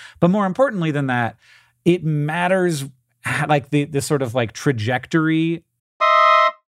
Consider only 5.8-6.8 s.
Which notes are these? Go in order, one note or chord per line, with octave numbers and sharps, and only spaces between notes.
D#5 E5 C6 D#6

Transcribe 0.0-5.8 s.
but more importantly than that, it matters like the the sort of like trajectory